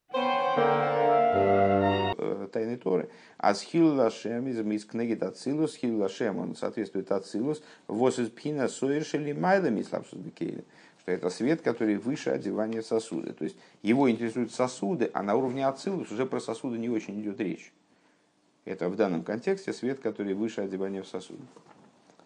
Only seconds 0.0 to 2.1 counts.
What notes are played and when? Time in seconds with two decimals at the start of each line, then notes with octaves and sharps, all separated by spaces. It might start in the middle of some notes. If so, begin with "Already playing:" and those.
0.14 B3 C#4 C5 F#5 G5
0.56 D3 A#3
0.98 E5 F5
1.33 G2
1.82 F#4 A#5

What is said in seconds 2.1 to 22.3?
э, тайной Торы. А схил лашем из мискнегит ацилус, схил лашем, он соответствует ацилус, вос из пхина совершили майлами слабсус бекейли что это свет, который выше одевания сосуды. То есть его интересуют сосуды, а на уровне ацилус уже про сосуды не очень идет речь. Это в данном контексте свет, который выше одевания в сосуды